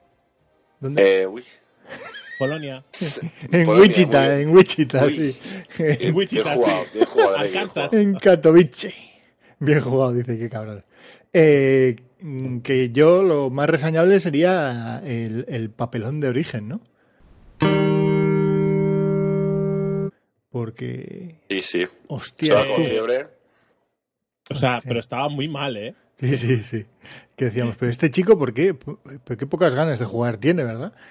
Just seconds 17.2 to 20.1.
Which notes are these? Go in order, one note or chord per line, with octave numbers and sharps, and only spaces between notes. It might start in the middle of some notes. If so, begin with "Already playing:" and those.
D#3 G3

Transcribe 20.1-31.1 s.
Porque, Sí, sí. hostia, Se con fiebre. O sea, pero estaba muy mal, ¿eh? Sí, sí, sí. Que decíamos, pero este chico, ¿por qué? ¿Pero qué pocas ganas de jugar tiene, verdad?